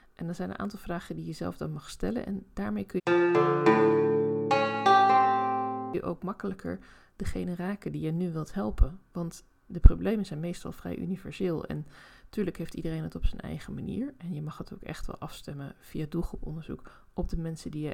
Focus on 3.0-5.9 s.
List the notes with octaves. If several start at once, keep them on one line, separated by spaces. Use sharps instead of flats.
F3
D3
A2
C#4
G4
C4